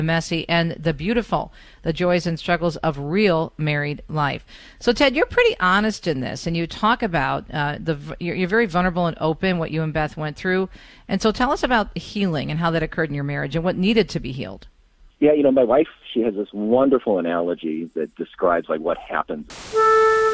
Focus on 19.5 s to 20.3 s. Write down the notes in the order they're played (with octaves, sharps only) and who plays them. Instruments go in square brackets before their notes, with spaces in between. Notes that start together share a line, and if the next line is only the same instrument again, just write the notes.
[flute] A4